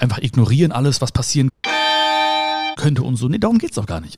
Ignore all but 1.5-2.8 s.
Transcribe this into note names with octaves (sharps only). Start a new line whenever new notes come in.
D#4 G5 A5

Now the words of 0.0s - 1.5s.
einfach ignorieren, alles, was passieren